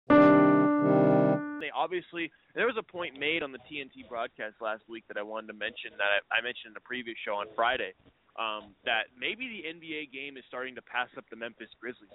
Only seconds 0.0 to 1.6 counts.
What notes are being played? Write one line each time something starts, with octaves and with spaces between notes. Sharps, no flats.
C3 D#3 G3 D4
C3 D#3 G3